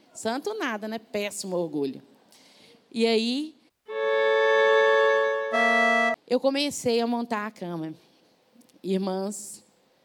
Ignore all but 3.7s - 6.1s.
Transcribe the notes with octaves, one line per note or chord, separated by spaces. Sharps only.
A4 C#5
A#3 E5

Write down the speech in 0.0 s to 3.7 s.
Santo nada, né? Péssimo orgulho. E aí